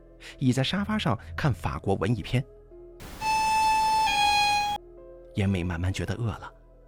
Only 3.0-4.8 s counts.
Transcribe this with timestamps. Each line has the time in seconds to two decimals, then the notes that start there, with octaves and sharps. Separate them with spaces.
3.22 A5
4.07 G#5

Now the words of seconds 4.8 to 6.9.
燕美慢慢觉得饿了，